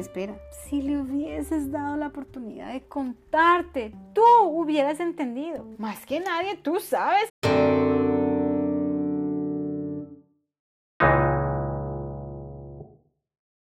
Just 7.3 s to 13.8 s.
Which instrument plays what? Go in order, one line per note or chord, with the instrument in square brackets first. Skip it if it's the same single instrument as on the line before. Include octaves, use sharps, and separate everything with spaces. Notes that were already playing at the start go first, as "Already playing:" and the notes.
[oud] F#2 D3 C4
[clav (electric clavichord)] C#2 A#2 E3 G#3 D#4